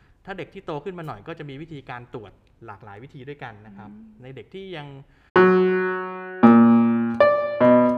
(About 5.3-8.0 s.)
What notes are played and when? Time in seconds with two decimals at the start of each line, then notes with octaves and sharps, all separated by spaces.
5.36 F#3
6.43 A#2
7.20 D5
7.61 B2